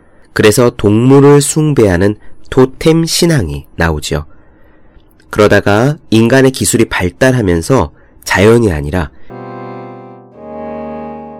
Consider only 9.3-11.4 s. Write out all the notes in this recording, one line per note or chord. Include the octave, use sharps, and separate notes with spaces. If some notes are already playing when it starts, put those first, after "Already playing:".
Already playing: B2 G3 C4 F4
D#2 D#3 G#3 C#4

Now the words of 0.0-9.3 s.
그래서 동물을 숭배하는 토템 신앙이 나오죠. 그러다가 인간의 기술이 발달하면서 자연이 아니라